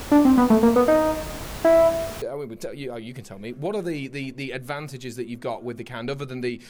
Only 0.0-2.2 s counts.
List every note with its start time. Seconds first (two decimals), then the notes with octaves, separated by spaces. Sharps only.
0.12 D4
0.25 C4
0.37 B3
0.50 A3
0.63 A#3
0.76 B3
0.88 D#4
1.65 E4